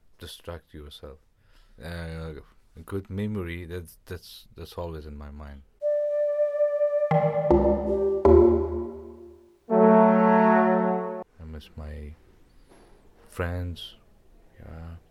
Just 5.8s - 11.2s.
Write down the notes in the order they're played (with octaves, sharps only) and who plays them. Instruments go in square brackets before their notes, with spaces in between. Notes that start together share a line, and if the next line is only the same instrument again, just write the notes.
[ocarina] D5
[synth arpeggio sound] D#3
C#2
[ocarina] G4
[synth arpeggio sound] D#2 [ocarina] F4
[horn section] F#3 A3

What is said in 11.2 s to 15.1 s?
I miss my friends, yeah,